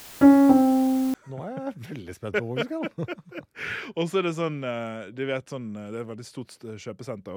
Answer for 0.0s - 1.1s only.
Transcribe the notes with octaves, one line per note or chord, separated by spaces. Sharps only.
C#4
C4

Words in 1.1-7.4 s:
Nå er jeg veldig spent på hvor vi skal. Og så er det sånn De Du vet sånn eh, Det er et veldig stort eh, kjøpesenter.